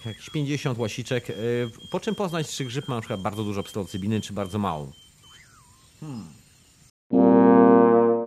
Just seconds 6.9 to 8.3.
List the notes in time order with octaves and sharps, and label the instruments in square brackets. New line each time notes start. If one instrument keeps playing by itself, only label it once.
[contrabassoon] C2 [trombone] A#2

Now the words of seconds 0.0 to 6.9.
Jakieś 50 łasiczek. Y, po czym poznać, czy grzyb ma na przykład bardzo dużo psylocybiny, czy bardzo mało? Hmm.